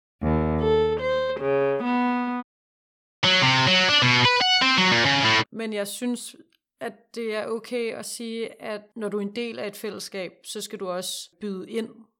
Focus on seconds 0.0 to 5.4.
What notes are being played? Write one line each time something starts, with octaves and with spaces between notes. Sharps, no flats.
D#2
A4
C5
C#3
B3
F#3
C3
F#3
D4
B2
B4
F#5
C4
F#3
A#2
C#3
A2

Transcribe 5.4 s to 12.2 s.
Men jeg synes, at det er okay at sige, at når du er en del af et fællesskab, så skal du også byde ind